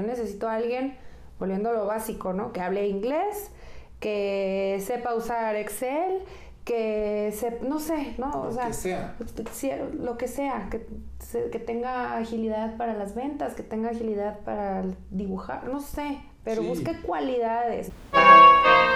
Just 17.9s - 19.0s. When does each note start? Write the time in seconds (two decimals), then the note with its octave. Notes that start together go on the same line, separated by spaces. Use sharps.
18.14 E3 G3 C4 C#5
18.64 F3 A#3 D#4 C5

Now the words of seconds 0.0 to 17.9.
necesito a alguien, volviendo a lo básico, ¿no? Que hable inglés, que sepa usar Excel, que se, no sé, ¿no? O Lo sea, que sea. lo que sea, que, que tenga agilidad para las ventas, que tenga agilidad para dibujar, no sé, pero Sí. busque cualidades,